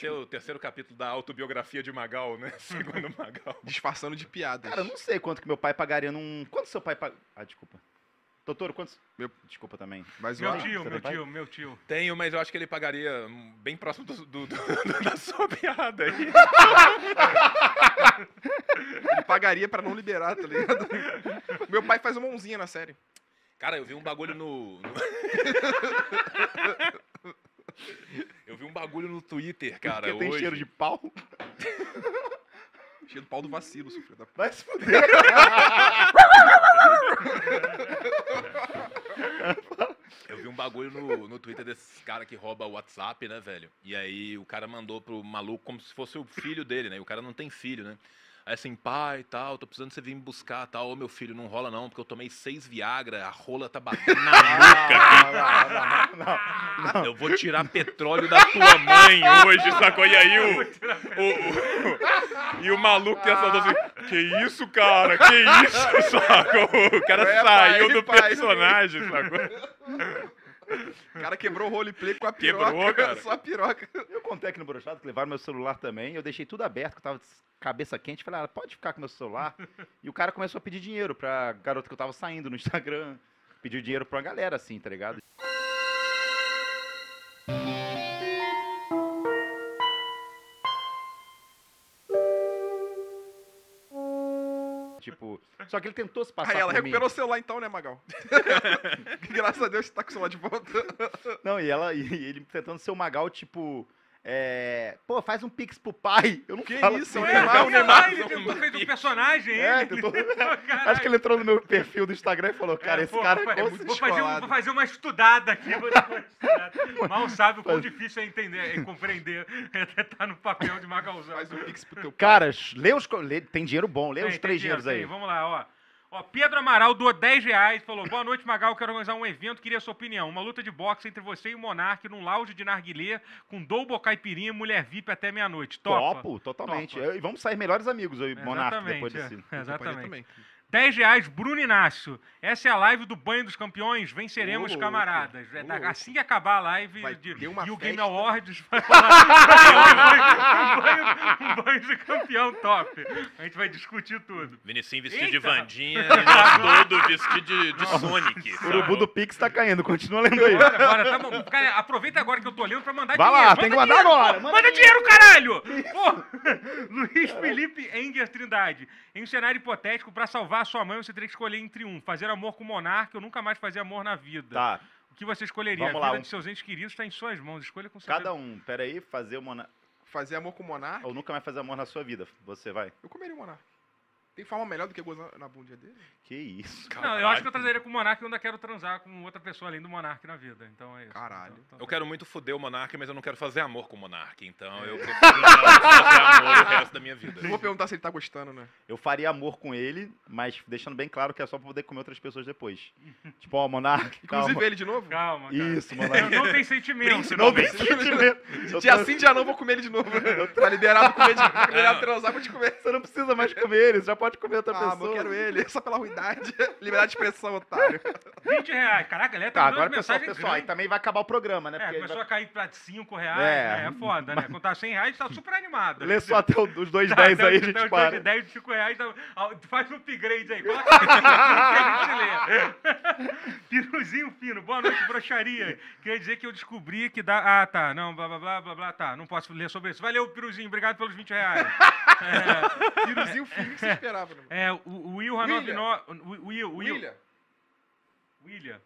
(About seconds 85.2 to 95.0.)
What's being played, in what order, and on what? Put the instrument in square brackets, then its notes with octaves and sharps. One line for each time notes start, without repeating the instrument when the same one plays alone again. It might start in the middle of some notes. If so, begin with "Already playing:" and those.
[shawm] C5 [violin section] F6 B6
[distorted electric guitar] C2 C3 [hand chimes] D5
[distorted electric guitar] C4 G4
F4
[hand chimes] F#4 A#6
A#5 C7
[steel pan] E4
A#4
B5
C6
[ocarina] G4 [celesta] A#4 D5
[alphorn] C#4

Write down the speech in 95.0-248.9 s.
Tipo. Só que ele tentou se passar Aí ela por mim. recuperou o celular então, né, Magal? Graças a Deus você tá com o celular de volta. Não, e ela e ele tentando ser o Magal, tipo. É. Pô, faz um pix pro pai. Eu não Que falo isso, assim, o É, Neymar, o Neymar. ele tentou fez um personagem, É, ele. tentou- Caralho. Acho que ele entrou no meu perfil do Instagram e falou, cara, É, esse pô, cara vou, é fa- muito vou fazer, um- vou fazer uma estudada aqui. Vou dar uma estudada. Mal sabe o quão difícil é entender, é compreender, é estar no papel de Magalzão. Faz um pix pro teu pai. Cara, lê os. lê- tem dinheiro bom, lê Tem, os três dinheiro, dinheiros aí. tem. Vamos lá, ó. Ó, Pedro Amaral doou 10 reais, falou, boa noite, Magal, quero organizar um evento, queria a sua opinião. Uma luta de boxe entre você e o Monark num lounge de narguilé, com double caipirinha e mulher VIP até meia-noite. Topa? Topo, totalmente. Topa. Eu- E vamos sair melhores amigos, eu e Monark, depois é. desse. Exatamente. também. 10 reais, Bruno Inácio. Essa é a live do Banho dos Campeões. Venceremos, louco. camaradas. É Ô, da- louco. assim que acabar a live Vai de, ter uma e o Game. Awards, vai lá. um, banho, um banho de campeão top. A gente vai discutir tudo. Vinicinho vestido de Eita. Vandinha e nós todo vestido de, de Sonic. O urubu do Pix tá caindo, continua lendo aí. Bora, bora, tá. Cara, aproveita agora que eu tô lendo pra mandar Vai dinheiro. lá, Manda tem que mandar dinheiro, agora, pô. manda Manda, dinheiro, caralho! Pô. Luiz Felipe Enger Trindade. Em um cenário hipotético, pra salvar a sua mãe, você teria que escolher entre um. Fazer amor com o monarca ou nunca mais fazer amor na vida. Tá, O que você escolheria? Vamos a vida lá, um- de seus entes queridos está em suas mãos. Escolha com cada um. Pera aí, fazer o Monark. Fazer amor com o Monark. Ou nunca mais fazer amor na sua vida. Você vai. Eu comeria o Monark. Tem forma melhor do que gozar na bundinha dele? Que isso. Não, eu acho que eu transaria com o Monark e eu ainda quero transar com outra pessoa além do Monark na vida. Então é isso. Caralho. Então- então Eu tá. quero muito foder o Monark, mas eu não quero fazer amor com o Monark. Então eu prefiro não fazer amor o resto da minha vida. Vou perguntar se ele tá gostando, né? Eu faria amor com ele, mas deixando bem claro que é só pra poder comer outras pessoas depois. tipo, ó, Monark. Inclusive calma. ele de novo? Calma, cara. Isso, Monark. Não, não tem sentimento. Não tem sentimento. Eu Dia sim, dia não, vou comer ele de novo. tá liberado pra comer de tá liberado Não. pra transar, vou te comer. Você não precisa mais comer ele, você já pode comer outra Ah, pessoa. mas eu quero ele. Só pela ruidade. Liberdade de expressão, otário. 20 reais. Caraca, galera tá, Tá, mandando agora pessoal, mensagem pessoal, aí grande. também vai acabar o programa, né? É, começou vai- a cair pra 5 reais. É. É, é foda, né? Quando tá 100 reais, tá super animado. Lê só até os dois Tá, 10 até aí, a os- gente até os para. de 10, de 5 reais, ah, faz um upgrade aí. Coloca aqui, que a gente lê. Piruzinho fino, boa noite, broxaria. Queria dizer que eu descobri que dá. Ah, tá. Não, blá blá blá blá blá, tá. Não posso ler sobre isso. Valeu, Piruzinho, obrigado pelos 20 reais. É, Piruzinho fino que você esperava, né? é, o, o Will William. 99. o Will, Will, William. William,